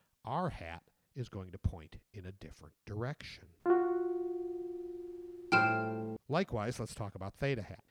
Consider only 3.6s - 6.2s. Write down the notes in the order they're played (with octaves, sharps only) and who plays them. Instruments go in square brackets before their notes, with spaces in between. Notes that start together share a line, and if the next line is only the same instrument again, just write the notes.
[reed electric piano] F4 F#4
[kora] A2 G3 C5 [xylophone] G5 F6 E7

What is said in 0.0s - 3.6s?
r hat is going to point in a different direction.